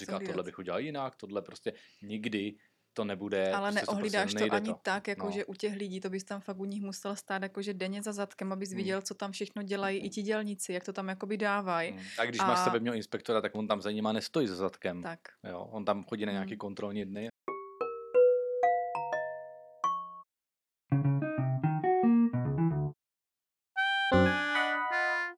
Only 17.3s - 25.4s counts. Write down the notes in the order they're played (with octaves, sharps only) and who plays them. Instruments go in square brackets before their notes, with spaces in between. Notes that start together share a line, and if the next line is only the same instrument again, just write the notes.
[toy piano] G4
A#4
B4
F5
A#5
D#5
C#6
[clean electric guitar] C#3
C#3
D#4
C3
D#3
F#4
A#3
B2
C#2
E3
D2
[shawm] G5
[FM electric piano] F#2 C4 [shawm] D4
[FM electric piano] G#5
D#5 F#5 B5
[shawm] F4